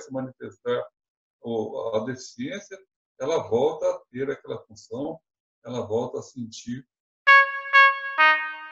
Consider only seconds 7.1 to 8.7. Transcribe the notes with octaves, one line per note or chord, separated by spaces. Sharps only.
C#5
C#5
D#4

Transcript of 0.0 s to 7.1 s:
se manifestar a deficiência, ela volta a ter aquela função, ela volta a sentir